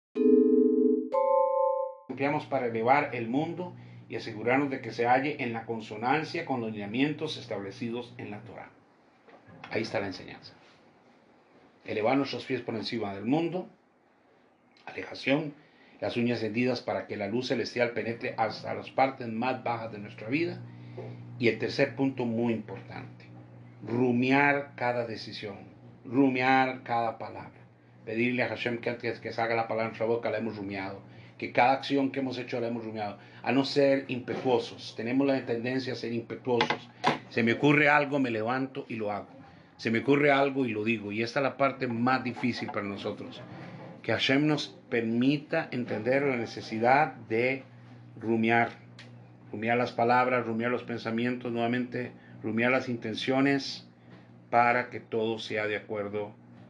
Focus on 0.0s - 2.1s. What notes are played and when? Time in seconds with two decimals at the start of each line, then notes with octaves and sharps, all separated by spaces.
0.15 B3 C4 D#4 G#4 A4
1.12 C5 C#5 A5 C6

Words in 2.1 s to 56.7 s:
empleamos para elevar el mundo y asegurarnos de que se halle en la consonancia con los lineamientos establecidos en la Torah. Ahí está la enseñanza. Elevar nuestros pies por encima del mundo, alejación, las uñas hendidas para que la luz celestial penetre hasta las partes más bajas de nuestra vida. Y el tercer punto muy importante, rumiar cada decisión, rumiar cada palabra. Pedirle a Hashem que antes que salga la palabra en nuestra boca la hemos rumiado, que cada acción que hemos hecho la hemos rumiado, a no ser impetuosos. Tenemos la tendencia a ser impetuosos. Se me ocurre algo, me levanto y lo hago. Se me ocurre algo y lo digo. Y esta es la parte más difícil para nosotros que Hashem nos permita entender la necesidad de rumiar, rumiar las palabras, rumiar los pensamientos, nuevamente rumiar las intenciones para que todo sea de acuerdo